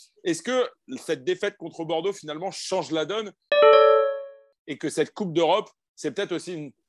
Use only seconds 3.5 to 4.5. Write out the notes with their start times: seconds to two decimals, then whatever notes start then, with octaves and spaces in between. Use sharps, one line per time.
3.52 D5
3.62 A4
3.73 C#5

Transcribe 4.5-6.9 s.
et que cette Coupe d'Europe, c'est peut-être aussi une